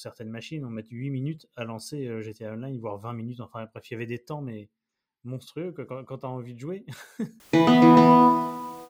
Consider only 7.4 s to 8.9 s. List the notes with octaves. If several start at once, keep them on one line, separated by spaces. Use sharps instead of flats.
E3 B4
B3
E3
B3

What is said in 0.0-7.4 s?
certaines machines on mette 8 minutes à lancer GTA Online, voire 20 minutes. Enfin bref, il y avait des temps mais monstrueux que quand, quand tu as envie de jouer,